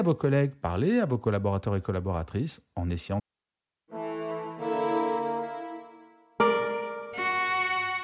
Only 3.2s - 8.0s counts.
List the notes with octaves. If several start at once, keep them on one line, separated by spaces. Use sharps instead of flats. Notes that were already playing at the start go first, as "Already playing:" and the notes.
E3 A3
D3 A#3 E4 A4
E4
A#4 D5
F#4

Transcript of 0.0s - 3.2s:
à vos collègues, parlez à vos collaborateurs et collaboratrices en essayant